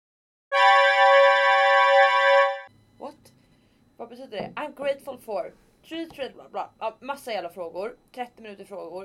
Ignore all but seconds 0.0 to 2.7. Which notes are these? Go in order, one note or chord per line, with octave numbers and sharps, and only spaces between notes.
C#5 G5 B5 A6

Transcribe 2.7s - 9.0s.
What? Vad betyder det? I'm grateful for. Three, three, bla, bla. Ja, massa jävla frågor. 30 minuter frågor.